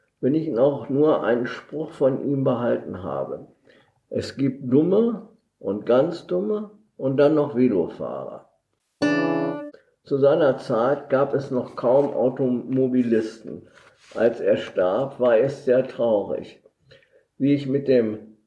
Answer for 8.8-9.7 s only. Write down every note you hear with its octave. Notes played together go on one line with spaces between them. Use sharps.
C#3 E3 D4